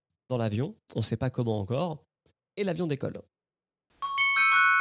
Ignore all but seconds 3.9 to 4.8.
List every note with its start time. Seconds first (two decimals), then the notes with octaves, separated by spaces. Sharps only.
4.02 C#6
4.18 C#7 G7
4.36 E6 G6 C#7 D#7
4.52 C#6 F#6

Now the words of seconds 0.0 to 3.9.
l'avion. On ne sait pas comment encore. Et l'avion décolle.